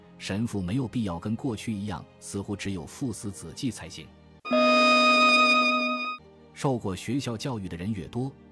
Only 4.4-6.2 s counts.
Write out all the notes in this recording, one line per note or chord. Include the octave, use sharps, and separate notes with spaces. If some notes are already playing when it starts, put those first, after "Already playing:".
B3 D#5 D#6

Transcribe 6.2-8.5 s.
受过学校教育的人越多，